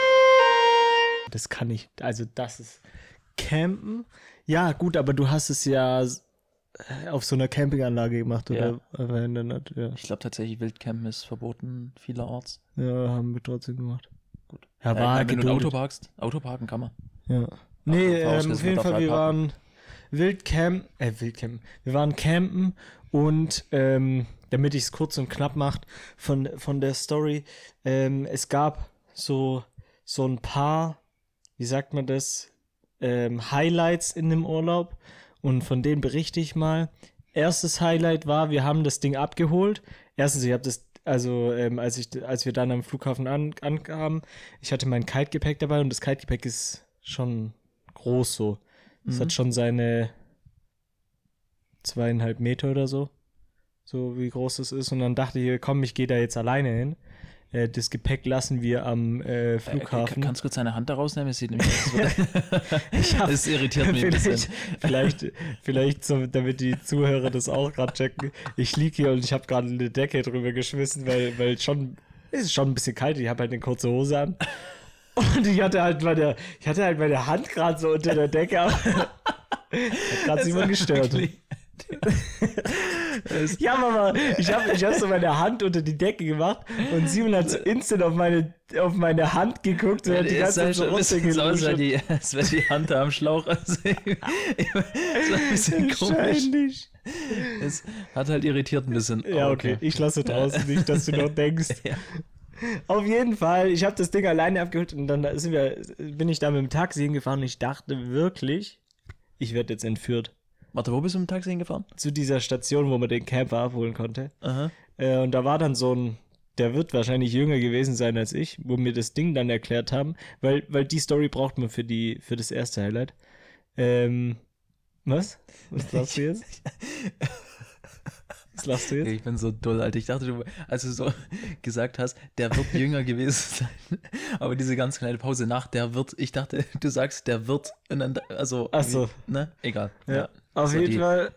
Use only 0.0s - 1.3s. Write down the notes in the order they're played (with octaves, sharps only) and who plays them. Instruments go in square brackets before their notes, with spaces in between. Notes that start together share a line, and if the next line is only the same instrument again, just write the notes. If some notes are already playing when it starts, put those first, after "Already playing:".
Already playing: [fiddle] C5
A#4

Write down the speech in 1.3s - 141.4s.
das kann ich. Also das ist Campen. Ja, gut, aber du hast es ja äh, auf so einer Campinganlage gemacht oder Nat ja. Ich glaube tatsächlich, Wildcampen ist verboten vielerorts. ja, haben wir trotzdem gemacht. Gut. Ja, Äh, war wenn du ein. Auto parkst, Autoparken kann man. Ja. Nee, ähm, auf jeden Fall, wir waren Wildcamp, äh, Wildcamp. Wir waren campen und ähm, damit ich es kurz und knapp macht von von der Story, ähm, es gab so so ein paar, wie sagt man das, ähm, Highlights in dem Urlaub und von denen berichte ich mal. Erstes Highlight war, wir haben das Ding abgeholt. Erstens, ich habe das also ähm, als ich als wir dann am Flughafen an, ankamen, ich hatte mein Kitegepäck dabei und das Kitegepäck ist schon groß so. Es hat schon seine zweieinhalb Meter oder so. So wie groß es ist. Und dann dachte ich, komm, ich gehe da jetzt alleine hin. Äh, das Gepäck lassen wir am äh, Äh, Flughafen. kannst du kurz deine Hand da rausnehmen? Es sieht nämlich aus, Ich hab- Das irritiert mich ein bisschen. Vielleicht, vielleicht so, damit die Zuhörer das auch gerade checken. Ich lieg hier und ich habe gerade eine Decke drüber geschmissen, weil, weil schon, es ist schon ein bisschen kalt. Ich habe halt eine kurze Hose an. Und ich hatte halt meine, ich hatte halt meine Hand gerade so unter der Decke. Hat gerade jemand gestört. wirklich- Ja, Mama, ich habe ich hab so meine Hand unter die Decke gemacht und Simon hat so instant auf meine, auf meine Hand geguckt und hat die ganze Zeit so es aus, als wäre die, wäre die Hand da am Schlauch. Also, es war ein bisschen komisch. Es hat halt irritiert ein bisschen. Ja, Aber okay, ich lasse draußen nicht, dass du noch denkst. Ja. Auf jeden Fall, ich habe das Ding alleine abgeholt und dann sind wir, bin ich da mit dem Taxi hingefahren und ich dachte wirklich, ich werde jetzt entführt. Warte, wo bist du mit dem Taxi hingefahren? Zu dieser Station, wo man den Camper abholen konnte. Aha. Äh, und da war dann so ein, der wird wahrscheinlich jünger gewesen sein als ich, wo mir das Ding dann erklärt haben, weil, weil die Story braucht man für die, für das erste Highlight. Ähm, was? Was lachst du jetzt? Was lachst du jetzt? Ich bin so dull, Alter. Ich dachte, du, als du so gesagt hast, der wird jünger gewesen sein. Aber diese ganz kleine Pause nach, der wird, ich dachte, du sagst, der wird, und dann, also, Ach so. wie- ne? Egal. Ja, auf Das war jeden die Fall.